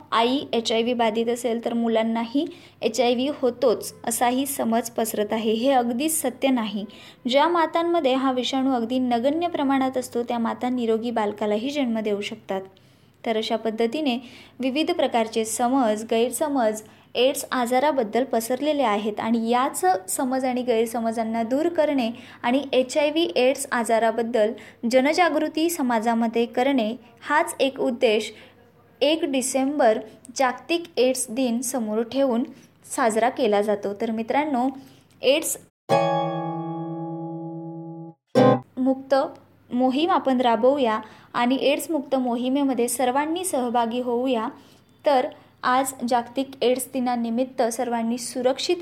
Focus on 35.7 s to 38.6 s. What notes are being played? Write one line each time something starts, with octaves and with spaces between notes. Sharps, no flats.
D#3 E3 C#5 G#5
B2 D3 G#3 C4 B4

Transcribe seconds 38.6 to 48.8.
मुक्त मोहीम आपण राबवूया आणि एड्स मुक्त मोहिमेमध्ये सर्वांनी सहभागी होऊया. तर आज जागतिक एड्स दिनानिमित्त सर्वांनी सुरक्षित